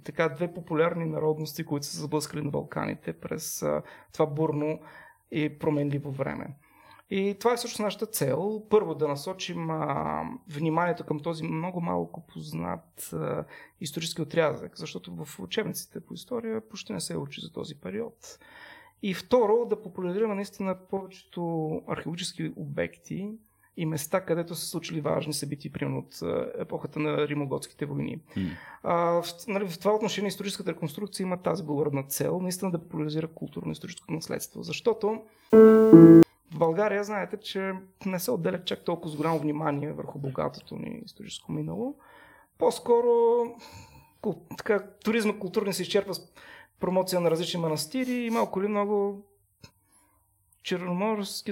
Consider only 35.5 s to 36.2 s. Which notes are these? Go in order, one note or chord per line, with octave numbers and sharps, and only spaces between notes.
A3
E3